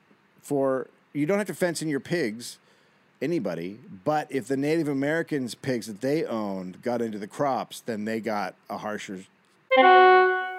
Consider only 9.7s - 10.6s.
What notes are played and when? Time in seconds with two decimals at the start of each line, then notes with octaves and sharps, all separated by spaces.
9.72 C5
9.77 C4
9.82 F#4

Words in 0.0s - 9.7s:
for you don't have to fence in your pigs, anybody. But if the Native Americans' pigs that they owned got into the crops, then they got a harsher